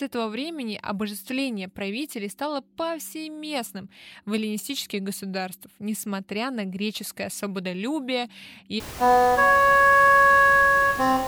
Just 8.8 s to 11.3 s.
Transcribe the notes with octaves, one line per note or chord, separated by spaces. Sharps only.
B3
C#5
C4